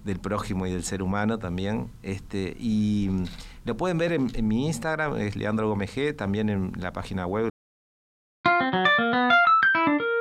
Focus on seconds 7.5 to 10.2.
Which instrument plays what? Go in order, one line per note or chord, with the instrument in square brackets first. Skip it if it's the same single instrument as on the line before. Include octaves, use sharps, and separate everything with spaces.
[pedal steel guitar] F4
C4
F#3
D5
A#3
B3
F5
E6
G6
E4
D4
A#4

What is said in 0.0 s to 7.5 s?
del prójimo y del ser humano también. Este, y mm, lo pueden ver en, mi Instagram, es Leandro Gómez G, también en la página web